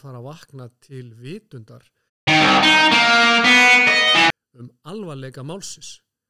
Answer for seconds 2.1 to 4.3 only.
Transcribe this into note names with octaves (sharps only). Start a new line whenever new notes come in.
D#3
C2
D#4
A#3
B3
D#5
E3